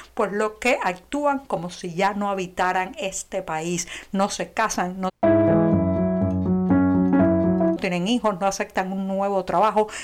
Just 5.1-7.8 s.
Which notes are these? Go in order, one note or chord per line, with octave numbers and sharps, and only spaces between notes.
G#2 E4
E3 G#3
F#2
F#3
F#2
F#3
F#2 C#4
F#3
C#4
F#2 E4
F#3
E4